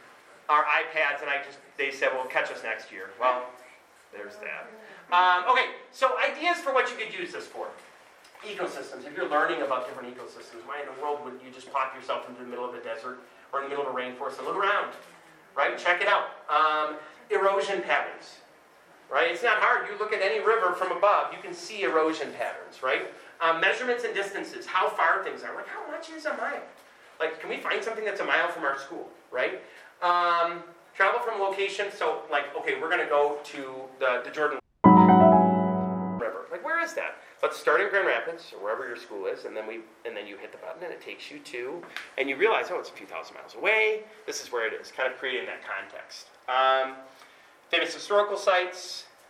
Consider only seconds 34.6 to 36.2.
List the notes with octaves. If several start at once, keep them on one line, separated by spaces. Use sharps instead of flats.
G#2 F#3 B5
A#5
F#5
E5
G#5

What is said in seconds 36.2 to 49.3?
River. Like, where is that? Let's start in Grand Rapids or wherever your school is, and then we and then you hit the button and it takes you to, and you realize, oh, it's a few thousand miles away. This is where it is. Kind of creating that context. Um, famous historical sites.